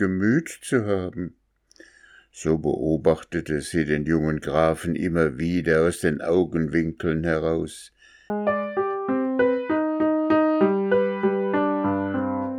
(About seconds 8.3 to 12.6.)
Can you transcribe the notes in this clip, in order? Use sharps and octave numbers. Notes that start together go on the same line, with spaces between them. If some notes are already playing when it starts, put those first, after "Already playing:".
Already playing: G#3
D5
G4
C4
B4
D#4
D#4
D#4
G3
B4
G3
D4
G2
C4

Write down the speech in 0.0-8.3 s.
Gemüt zu haben. So beobachtete sie den jungen Grafen immer wieder aus den Augenwinkeln heraus.